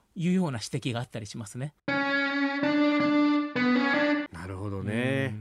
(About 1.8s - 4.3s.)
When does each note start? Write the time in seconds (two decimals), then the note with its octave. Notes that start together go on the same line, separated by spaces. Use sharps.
1.88 C#4
2.63 D4
3.00 D4
3.56 B3
3.75 C#4
3.94 D4